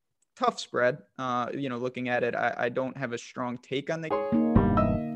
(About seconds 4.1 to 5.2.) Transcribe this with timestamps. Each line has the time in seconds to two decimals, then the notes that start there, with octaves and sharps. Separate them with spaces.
4.11 G#4 C#5 C6
4.32 A#3 D#4
4.55 E1 G2 D3 E3 G3
4.77 D#5 E5 E6